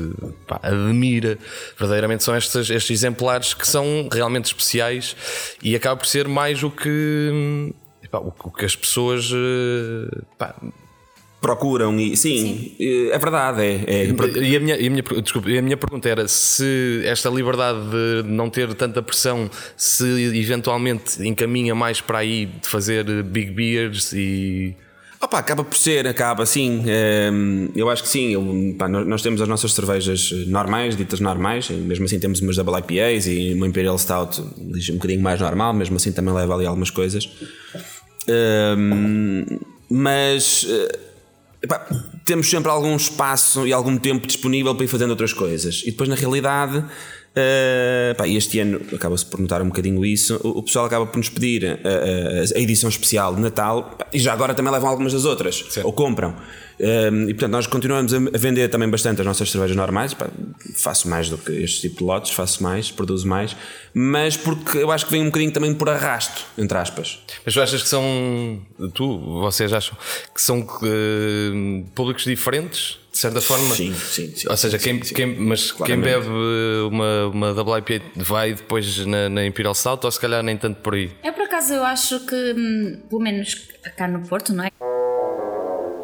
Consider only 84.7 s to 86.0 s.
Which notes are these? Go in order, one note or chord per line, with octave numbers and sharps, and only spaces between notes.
B2
A2
G#2
G#2
F#2
F2